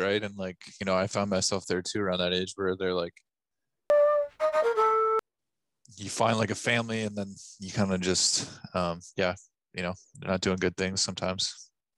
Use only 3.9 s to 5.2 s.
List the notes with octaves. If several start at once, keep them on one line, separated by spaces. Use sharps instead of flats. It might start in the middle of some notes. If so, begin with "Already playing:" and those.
Already playing: D5
D#5
D#5
A#4
A4